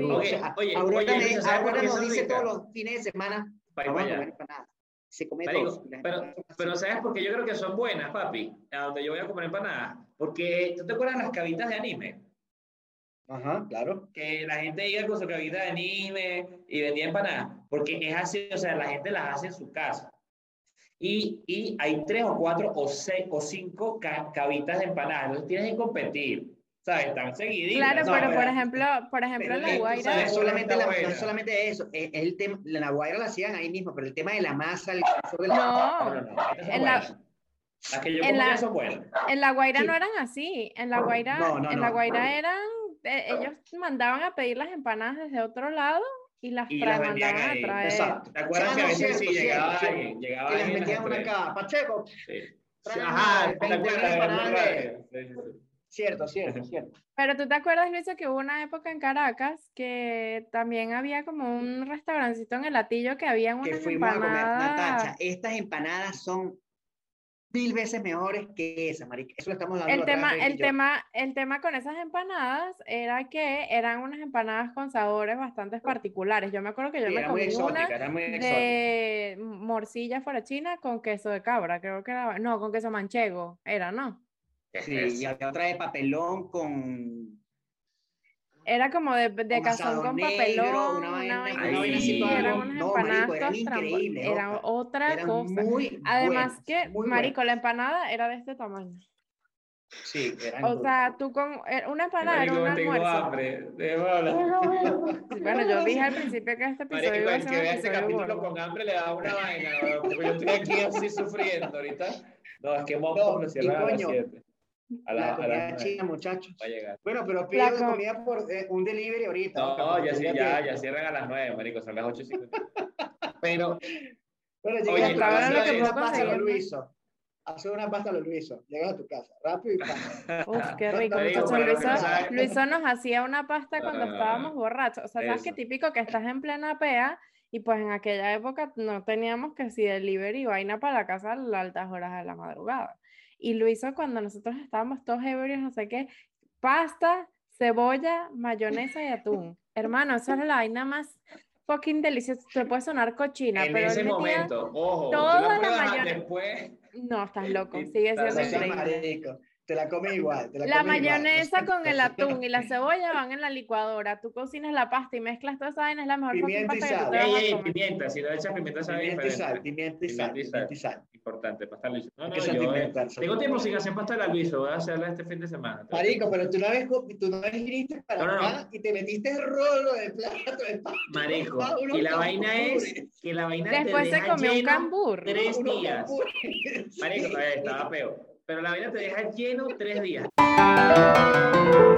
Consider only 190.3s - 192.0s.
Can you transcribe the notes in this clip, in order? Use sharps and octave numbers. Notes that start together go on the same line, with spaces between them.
D4 B5
G3 A5
B3 G5
E5
E3
D5
B3 C5
D3
F3 C5
B4
E2
A4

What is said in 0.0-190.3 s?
rico. O sea, Oye, Aurora, oye, me- ¿tú sabes por Aurora nos dice todos los fines de semana, Pa' vamos a allá. comer empanadas. Se come Marico, dos. y las pero, ¿sabes por qué yo creo que son buenas, papi? A donde yo voy a comer empanadas. Porque, ¿tú te acuerdas de las cabitas de anime? Ajá, claro. Que la gente iba con su cabita de anime y vendía empanadas. Porque es así, o sea, la gente las hace en su casa. Y, y hay tres o cuatro o seis o cinco ca- cabitas de empanadas. Entonces tienes que competir. ¿Sabes? Están seguiditas. Claro, No, pero, por ejemplo, por ejemplo, La Guaira, no es solamente, la- no solamente eso, es, es el tema, la Guaira la hacían ahí mismo, pero el tema de la masa, el de la No, no, no, En la-. Las que yo en la- ya son buenas. en La Guaira Sí. no eran así. En La Guaira, No, no, en La no. Guaira eran, eh, ellos mandaban a pedir las empanadas desde otro lado y las Y las mandaban ahí. a traer. Exacto. ¿Te acuerdas Ah, que a veces cierto, sí cierto, llegaba cierto. alguien? Llegaba alguien a metían una acá, Pacheco, Sí. Ajá, veinte ¿te acuerdas de empanadas cierto, cierto, cierto. Pero tú te acuerdas, Luis, que hubo una época en Caracas que también había como un restaurancito en el latillo que había Que unas fuimos a comer, empanadas. Natacha, estas empanadas son mil veces mejores que esas, marica, eso lo estamos hablando El tema, el yo. tema, el tema con esas empanadas era que eran unas empanadas con sabores bastante particulares. Yo me acuerdo que yo Sí, me era muy comí una exótica, era muy exótica. de morcilla fuera china con queso de cabra, creo que era, no, con queso manchego, era, ¿no? ¿Qué es Sí, eso? y había otra de papelón con Era como de, de Con cazón con negro, papelón, una vaina- una vaina así así, toda eran unas No, empanadas increíbles, Era otra eran cosa. muy Además buenas, que, muy marico, buenas. la empanada era de este tamaño. Sí, eran O muy sea, tú con eh, una empanada era un tengo almuerzo. hambre. Hablar. Bueno, yo dije al principio que este episodio Marico, iba a el ser que un vea este episodio capítulo gordo. con hambre le da una vaina, porque yo estoy aquí así sufriendo ahorita. No, es que Mopo No, lo y cierran a las coño, 7. A, La la, a comida nueve china, muchachos. va a llegar. Bueno, pero pido com- comida por eh, un delivery ahorita. No, Oscar, ya, sí, porque ya, ya cierran a las 9, marico, son las 8 y 50. Pero, Bueno, Oye, llegas a haces puedo una pasta a lo ¿no? Luiso. Haces una pasta a lo Luiso. Llegas a tu casa, rápido y. Uf, qué rico, digo, Luiso, no. Luiso nos hacía una pasta cuando estábamos borrachos. O sea, ¿sabes qué típico que estás en plena pea? Y pues en aquella época no teníamos que si delivery y vaina para la casa a las altas horas de la madrugada. Y Luiso, cuando nosotros estábamos todos ebrios, no sé qué, pasta, cebolla, mayonesa y atún. Hermano, eso es la vaina más fucking deliciosa. Te puede sonar cochina, en pero ese él momento, ojo, toda la mayonesa- después. No, estás loco, sigue siendo increíble. Te la comes igual. Te la, La comes igual. mayonesa con el atún y la cebolla van en la licuadora. Tú cocinas la pasta y mezclas toda esa vaina, es la mejor Pimienta y pasta que tú sal. te vas Ey, ey, pimienta, si no le echas pimienta sabe Pimienta y diferente. sal, pimienta y sal, Pimienta y pimienta y sal. Importante, pasta. No, no, yo eh, tengo tiempo sin hacer pasta de la Luis, voy a hacerla este fin de semana. Marico, pero tú una vez, tú una vez viniste para No, no, no. acá y te metiste el rolo de plato de pasta. Marico, y la vaina es que la vaina te Después se comió un cambur. tres días. Marico, estaba peor. Pero la vaina te deja lleno tres días.